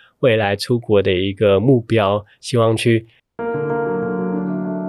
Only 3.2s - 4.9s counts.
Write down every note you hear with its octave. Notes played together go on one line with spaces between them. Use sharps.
A#3
D3
A#3
F#3
D3
F#3
D4
A3
A3